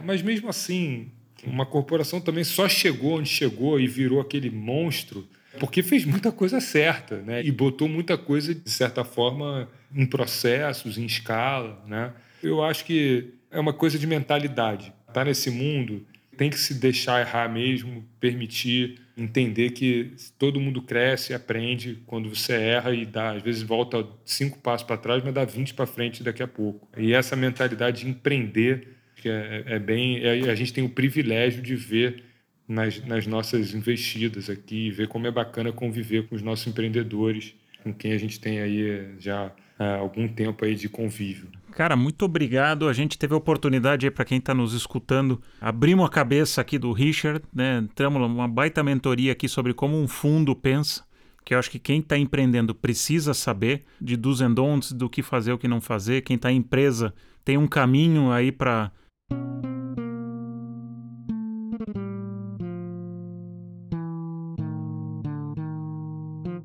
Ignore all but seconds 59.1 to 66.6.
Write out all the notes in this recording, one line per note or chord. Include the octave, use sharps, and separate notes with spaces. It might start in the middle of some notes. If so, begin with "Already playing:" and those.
B2 C#4
C4
A#3
A3
A#3
A3
G#3
A2 G3
F3
E3
A2 D#3
D3
D#3
F3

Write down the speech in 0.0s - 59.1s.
Mas mesmo assim, uma corporação também só chegou onde chegou e virou aquele monstro porque fez muita coisa certa, né? E botou muita coisa de certa forma em processos, em escala, né? Eu acho que é uma coisa de mentalidade. Tá nesse mundo tem que se deixar errar mesmo, permitir, entender que todo mundo cresce e aprende quando você erra e dá, às vezes volta cinco passos para trás, mas dá 20 para frente daqui a pouco. E essa mentalidade de empreender, que é, é bem. É, a gente tem o privilégio de ver nas, nas nossas investidas aqui, ver como é bacana conviver com os nossos empreendedores, com quem a gente tem aí já há algum tempo aí de convívio. Cara, muito obrigado. A gente teve a oportunidade aí para quem está nos escutando, abrimos a cabeça aqui do Richard, né? Entramos numa baita mentoria aqui sobre como um fundo pensa, que eu acho que quem está empreendendo precisa saber de dos and don'ts, do que fazer, o que não fazer. Quem está em empresa tem um caminho aí para